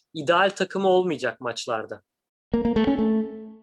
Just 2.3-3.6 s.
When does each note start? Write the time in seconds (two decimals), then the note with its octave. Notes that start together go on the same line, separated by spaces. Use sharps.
2.54 A#3
2.65 A#3
2.76 A3
2.87 C#4
2.99 A3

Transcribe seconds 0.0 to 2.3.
ideal takımı olmayacak maçlarda.